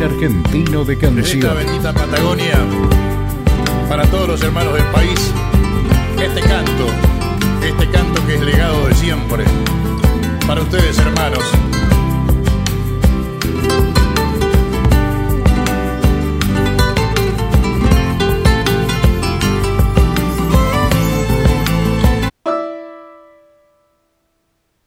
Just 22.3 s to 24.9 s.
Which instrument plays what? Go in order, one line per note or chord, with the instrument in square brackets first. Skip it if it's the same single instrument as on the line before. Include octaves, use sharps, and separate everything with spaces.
[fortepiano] E4 D5 E5 E6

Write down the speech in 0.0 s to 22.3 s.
argentino de Esta canciones. bendita Patagonia, para todos los hermanos del país, este canto, este canto que es legado de siempre, para ustedes hermanos.